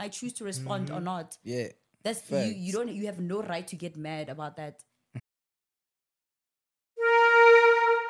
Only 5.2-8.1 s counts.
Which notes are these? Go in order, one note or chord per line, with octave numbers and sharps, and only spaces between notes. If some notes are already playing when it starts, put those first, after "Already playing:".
A#4